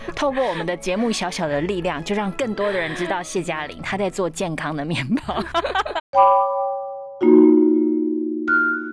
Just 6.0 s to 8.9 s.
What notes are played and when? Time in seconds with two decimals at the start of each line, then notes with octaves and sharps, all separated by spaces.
6.13 C#5 G5 B5 D6
7.21 A#3 D#4 F4 F#4
8.48 F6 F#6